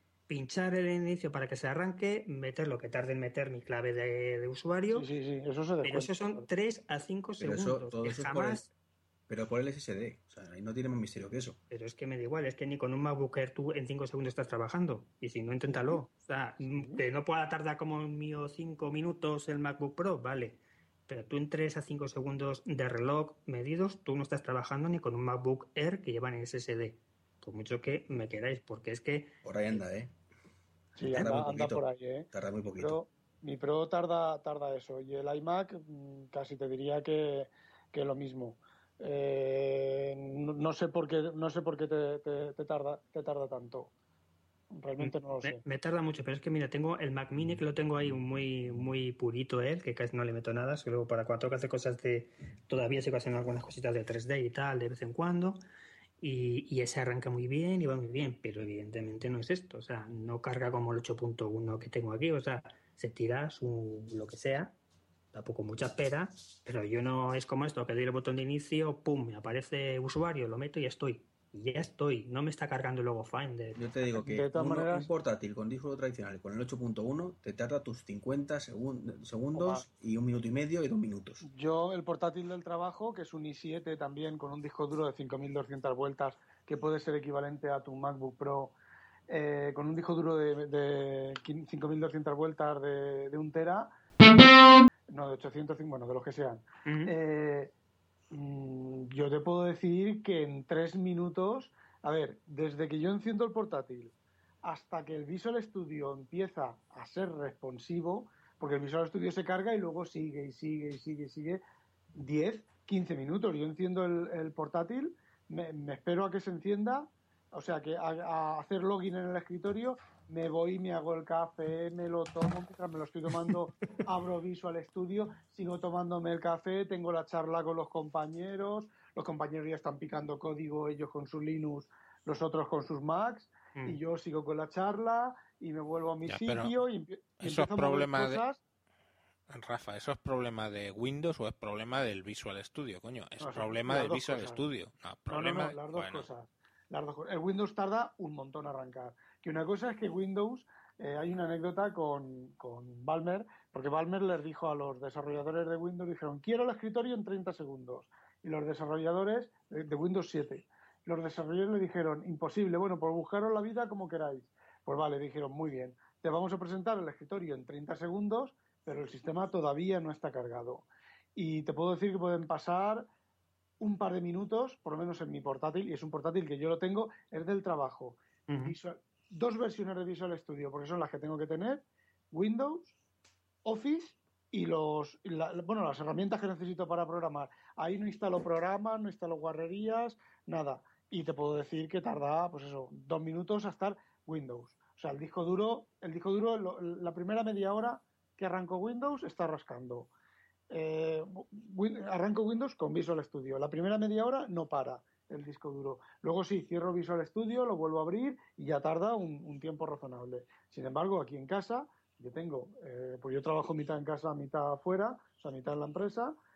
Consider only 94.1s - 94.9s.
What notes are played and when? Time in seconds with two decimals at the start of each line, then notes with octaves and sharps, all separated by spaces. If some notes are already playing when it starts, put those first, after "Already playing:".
94.21 A3
94.39 C4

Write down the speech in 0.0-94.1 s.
pinchar el inicio para que se arranque, meter lo que tarde en meter mi clave de, de usuario, Sí, sí, sí, eso se pero eso son 3 a 5 Pero eso- segundos. todo que eso es por jamás, Pero por el SSD. O sea, ahí no tiene más misterio que eso. pero es que me da igual, es que ni con un MacBook Air tú en 5 segundos estás trabajando. Y si no, inténtalo. O sea, que no pueda tardar como el mío 5 minutos el MacBook Pro, vale. Pero tú en 3 a 5 segundos de reloj medidos, tú no estás trabajando ni con un MacBook Air que llevan en SSD. Por mucho que me queráis, porque es que Por ahí anda, ¿eh? Sí, Tarda anda, muy anda poquito. por ahí, ¿eh? Tarda muy poquito. Pro- mi Pro tarda, tarda eso. Y el iMac mm, casi te diría que, que lo mismo. Eh, no, no sé por qué, no sé por qué te, te- te tarda, te tarda tanto. Realmente no lo sé. me tarda mucho, pero es que mira, tengo el Mac Mini que lo tengo ahí muy muy purito él, que casi no le meto nada, solo para cuando tengo que hacer cosas de todavía sigo haciendo algunas cositas de 3D y tal de vez en cuando. Y, y ese arranca muy bien y va muy bien, pero evidentemente no es esto, o sea, no carga como el 8.1 que tengo aquí, o sea, se tira su lo que sea, tampoco mucha espera, pero yo no es como esto, que doy el botón de inicio, pum, me aparece usuario, lo meto y estoy. Y ya estoy. No me está cargando luego Finder. Yo te digo que De todas uno- maneras- un portátil con disco duro tradicional con el 8.1 te tarda tus 50 segun- segundos y un minuto y medio y dos minutos. Yo, el portátil del trabajo, que es un i7 también con un disco duro de 5200 vueltas, que puede ser equivalente a tu MacBook Pro, eh, con un disco duro de, de 5200 vueltas de, de un tera,